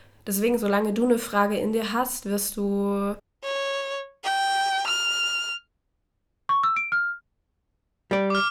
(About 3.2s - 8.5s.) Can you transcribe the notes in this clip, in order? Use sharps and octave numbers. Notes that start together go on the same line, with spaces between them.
C#5
G5
F6
C#6
E6
D7
F6
G3 D5
D6 F6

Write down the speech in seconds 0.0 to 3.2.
deswegen, solange du eine Frage in dir hast, wirst du